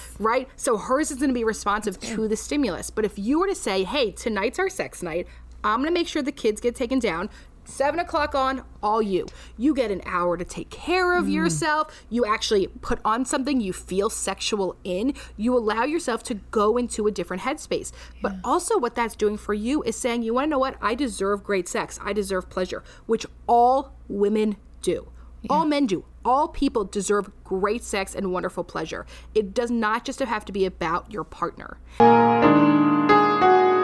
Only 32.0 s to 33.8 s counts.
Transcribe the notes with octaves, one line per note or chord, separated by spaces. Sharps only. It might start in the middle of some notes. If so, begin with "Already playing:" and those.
Already playing: A#2 G#3 A#3 A#4 G#5
D#3 G#3 D4
G#4
F#4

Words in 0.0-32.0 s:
right? So hers is going to be responsive to the stimulus. But if you were to say, hey, tonight's our sex night, I'm going to make sure the kids get taken down. Seven o'clock on, all you. You get an hour to take care of mm. yourself. You actually put on something you feel sexual in. You allow yourself to go into a different headspace. But also, what that's doing for you is saying, you want to know what? I deserve great sex. I deserve pleasure, which all women do. All men do. All people deserve great sex and wonderful pleasure. It does not just have to be about your partner.